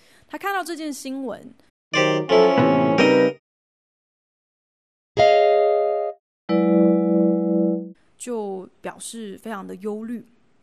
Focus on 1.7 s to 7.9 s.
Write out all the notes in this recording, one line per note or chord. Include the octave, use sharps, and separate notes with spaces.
D#3 F#3 G4 C5 D5
F3 F#3 C#4 E4 A4
A2 C3 E3 B3
C#3 G3 C4 D#4 A#4 B4 D#5
G#4 C#5 D#5 F5
F#3 G#3 E4 B4 D5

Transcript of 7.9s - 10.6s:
就表示非常的忧虑，